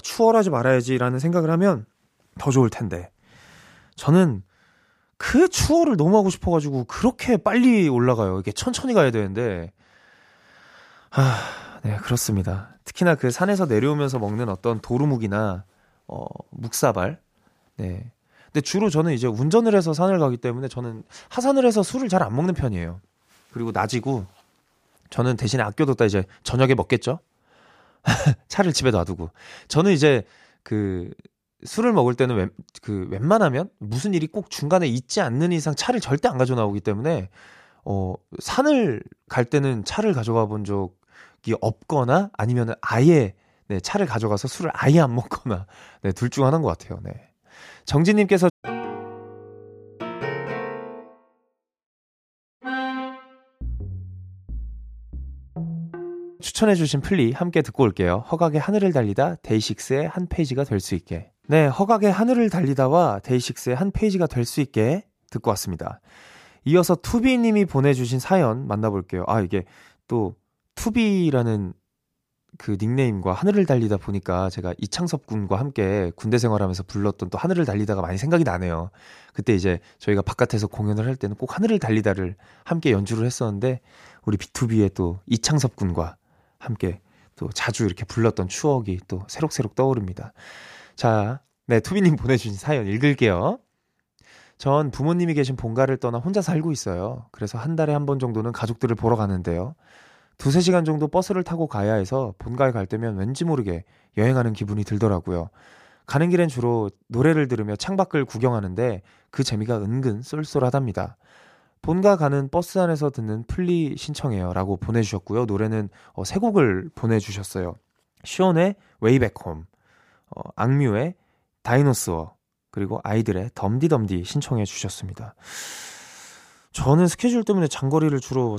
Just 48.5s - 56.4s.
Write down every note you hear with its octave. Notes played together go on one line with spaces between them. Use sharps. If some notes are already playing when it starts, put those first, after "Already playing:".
A#3 F#4 G5
G#2
F3 A#3 E4
C#3 C4 A4 A#4
A3 B3 A#4 C5
C4 G5
A#1
F#2
A1
C2
E3
F4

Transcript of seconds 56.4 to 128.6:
추천해주신 플리 함께 듣고 올게요. 허각의 하늘을 달리다 데이식스의 한 페이지가 될수 있게. 네, 허각의 하늘을 달리다와 데이식스의 한 페이지가 될수 있게 듣고 왔습니다. 이어서 투비님이 보내주신 사연 만나볼게요. 아, 이게 또 투비라는 그 닉네임과 하늘을 달리다 보니까 제가 이창섭 군과 함께 군대 생활하면서 불렀던 또 하늘을 달리다가 많이 생각이 나네요. 그때 이제 저희가 바깥에서 공연을 할 때는 꼭 하늘을 달리다를 함께 연주를 했었는데 우리 B2B의 또 이창섭 군과 함께 또 자주 이렇게 불렀던 추억이 또 새록새록 떠오릅니다. 자, 네, 투비님 보내주신 사연 읽을게요. 전 부모님이 계신 본가를 떠나 혼자 살고 있어요. 그래서 한 달에 한번 정도는 가족들을 보러 가는데요. 두세 시간 정도 버스를 타고 가야 해서 본가에 갈 때면 왠지 모르게 여행하는 기분이 들더라고요. 가는 길엔 주로 노래를 들으며 창밖을 구경하는데 그 재미가 은근 쏠쏠하답니다. 본가 가는 버스 안에서 듣는 플리 신청해요. 라고 보내주셨고요. 노래는 어, 세 곡을 보내주셨어요. 시온의 웨이백홈, 어, 악뮤의 다이노스워, 그리고 아이들의 덤디덤디 신청해 주셨습니다. 저는 스케줄 때문에 장거리를 주로